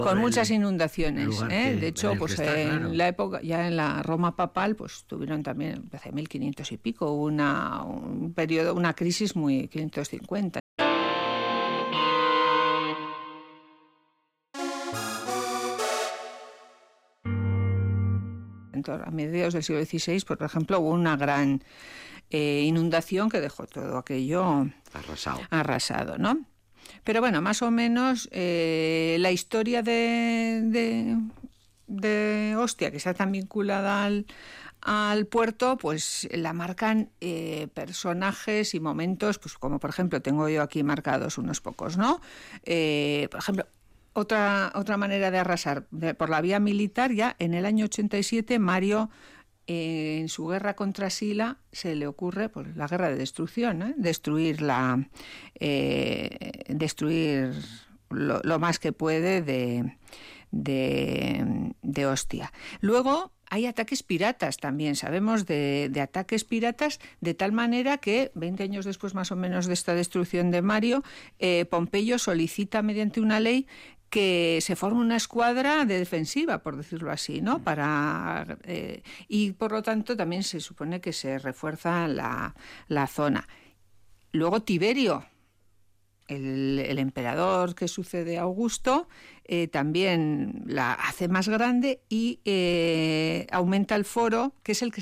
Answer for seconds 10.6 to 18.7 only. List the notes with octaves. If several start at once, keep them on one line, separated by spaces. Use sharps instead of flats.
D#2 A#2 D4 E4 C5
D#3 D#4 B4 C6
C#4 F4
A2 D#6 F6 G#6
B3 F#4 D6
A4 C#5 D#5 E5 F#5
G2 A#3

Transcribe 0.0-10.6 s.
con muchas inundaciones. ¿eh? que- de hecho, pues está, en claro. la época, ya en la Roma papal, pues tuvieron también, hace 1500 y pico, hubo una, un periodo, una crisis muy 550.